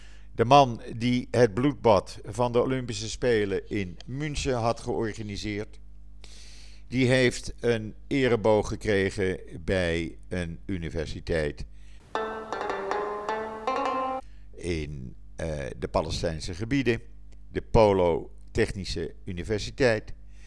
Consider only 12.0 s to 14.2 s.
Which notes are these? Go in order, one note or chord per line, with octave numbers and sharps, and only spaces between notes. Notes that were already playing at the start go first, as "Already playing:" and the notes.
A3
G3
G#3
G3
G#3
A3
C4
C#4
C4